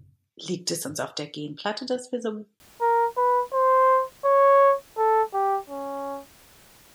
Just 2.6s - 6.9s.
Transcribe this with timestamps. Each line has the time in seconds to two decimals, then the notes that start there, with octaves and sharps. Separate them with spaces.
2.81 A#4
3.17 B4
3.53 C5
4.25 C#5
4.97 A4
5.34 G4
5.70 C#4